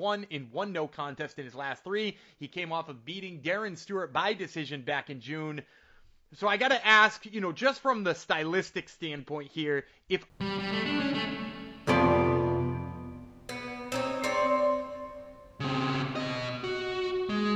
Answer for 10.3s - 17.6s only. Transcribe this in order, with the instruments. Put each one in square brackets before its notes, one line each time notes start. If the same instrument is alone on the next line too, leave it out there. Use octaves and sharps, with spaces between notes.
[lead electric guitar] G3
G3
A3
D4
C#4
A3
[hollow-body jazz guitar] F2 C3 F3 B3 D5
[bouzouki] B3
C4 D#4 C#5
C4 C#5 D5
[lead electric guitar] C#3 C4
B2 D#5
F#4
G#3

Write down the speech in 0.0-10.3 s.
1 in 1 no contest in his last three. He came off of beating Darren Stewart by decision back in June. So I got to ask, you know, just from the stylistic standpoint here, if